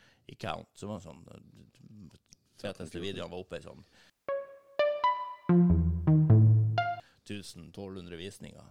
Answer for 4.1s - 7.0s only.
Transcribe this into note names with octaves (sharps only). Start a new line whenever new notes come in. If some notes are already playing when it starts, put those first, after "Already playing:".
C#5
D5
B5
F3
E2
D#3
A2
F5